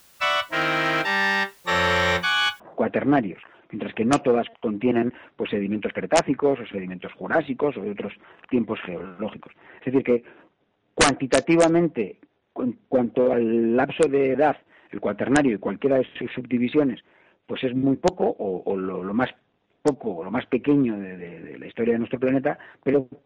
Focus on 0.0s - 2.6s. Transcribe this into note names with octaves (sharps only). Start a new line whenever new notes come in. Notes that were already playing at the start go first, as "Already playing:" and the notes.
D5 E5 F#5 B5 C#6 E6
D#3 C4 E4 A#4
G3 A5 A#5
F2 C4 A4 C#5 D5 A#6
F#5 G#5 C#6 D6 F#6